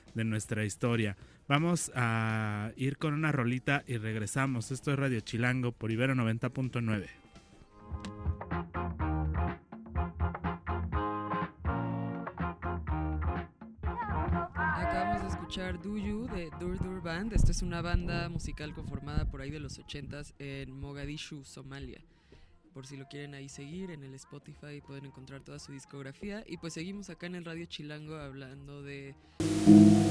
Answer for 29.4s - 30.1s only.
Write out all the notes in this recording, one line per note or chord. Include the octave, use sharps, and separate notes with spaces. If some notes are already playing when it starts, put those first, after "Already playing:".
Already playing: G#1 G#2 E3
G#1 G#2 E3